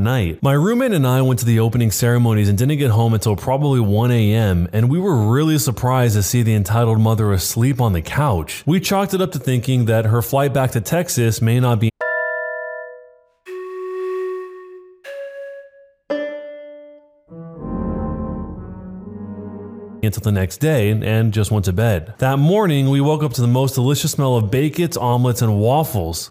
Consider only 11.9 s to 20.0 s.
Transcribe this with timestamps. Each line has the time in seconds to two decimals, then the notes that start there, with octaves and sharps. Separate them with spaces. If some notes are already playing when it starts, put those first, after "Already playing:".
12.01 B4 D#5 E5 B5 F6 A6
13.46 F#4
15.05 C#5
16.10 D4 D5
17.28 E3
17.58 F1 D#2 D#3 F#3 A3 C4
18.53 G#2 F#3
18.96 G2 G#3 A#3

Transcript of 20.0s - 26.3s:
until the next day and just went to bed. That morning, we woke up to the most delicious smell of bakets, omelets, and waffles.